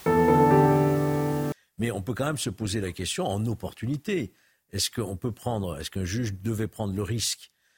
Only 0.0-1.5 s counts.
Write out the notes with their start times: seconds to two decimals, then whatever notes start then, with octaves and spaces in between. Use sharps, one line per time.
0.06 E2 A4
0.28 D3 A4
0.51 D3 G4